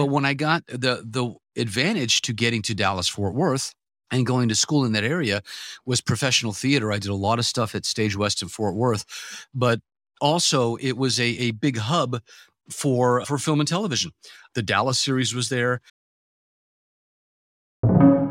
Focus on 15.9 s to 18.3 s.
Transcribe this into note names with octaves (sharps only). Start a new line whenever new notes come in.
A#2
F#3
D#3
C#4